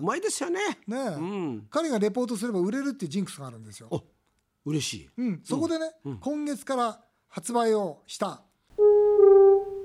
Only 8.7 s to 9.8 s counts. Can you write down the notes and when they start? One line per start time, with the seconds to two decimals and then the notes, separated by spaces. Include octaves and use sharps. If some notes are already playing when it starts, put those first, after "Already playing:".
8.79 G#4
9.19 G4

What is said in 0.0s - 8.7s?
うまいですよね。ねえ、彼がレポートすれば売れるっていうジンクスがあるんですよ。お嬉しい、うん、そこでね、今月から発売をした、